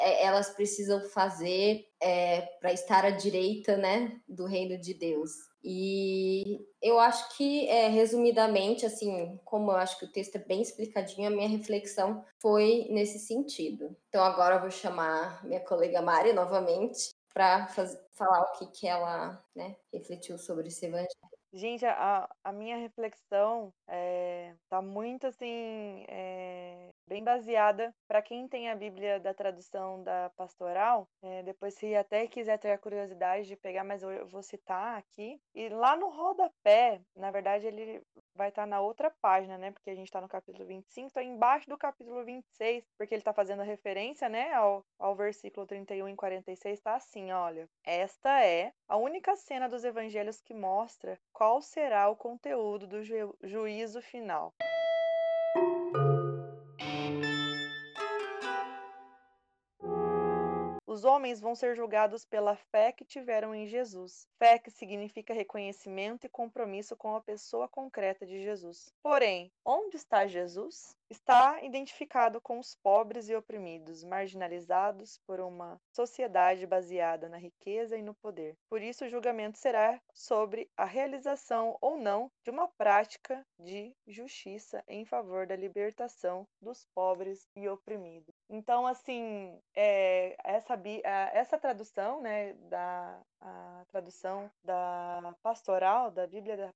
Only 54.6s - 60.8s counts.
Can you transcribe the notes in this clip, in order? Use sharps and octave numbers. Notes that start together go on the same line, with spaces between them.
E5
F4 F#4 A#5
C#3 A4 C5
D3 D#4 C5 F#5
A4 A6
G#4 E5 A5
G4 G6
A#3 C4 G4 B4
E2 F3 G4 G#4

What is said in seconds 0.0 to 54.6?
é, elas precisam fazer é, para estar à direita, né, do reino de Deus. E eu acho que, é, resumidamente, assim, como eu acho que o texto é bem explicadinho, a minha reflexão foi nesse sentido. Então agora eu vou chamar minha colega Mari novamente para falar o que, que ela né, refletiu sobre esse evangelho. Gente, a, a minha reflexão é, tá muito assim, é, bem baseada para quem tem a Bíblia da tradução da pastoral. É, depois, se até quiser ter a curiosidade de pegar, mas eu vou citar aqui. E lá no rodapé, na verdade, ele vai estar tá na outra página, né? Porque a gente está no capítulo 25, então embaixo do capítulo 26, porque ele está fazendo referência, né, ao, ao versículo 31 e 46, está assim: olha, esta é a única cena dos evangelhos que mostra qual será o conteúdo do ju juízo final.